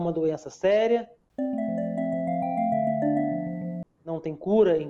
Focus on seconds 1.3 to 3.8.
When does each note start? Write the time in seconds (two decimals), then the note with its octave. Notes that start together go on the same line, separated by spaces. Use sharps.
1.38 C4 D5
1.53 A3 E5
1.68 F3
1.78 D5
1.83 F3
1.97 C4 E5
2.12 F3 E5
2.27 F3 F5
2.42 F3 G5
2.57 A3 F5
2.72 D3 E5
2.87 A3 E5
3.02 D4 D5
3.17 B3 E5
3.32 F3
3.47 F3
3.61 F3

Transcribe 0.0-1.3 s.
uma doença séria,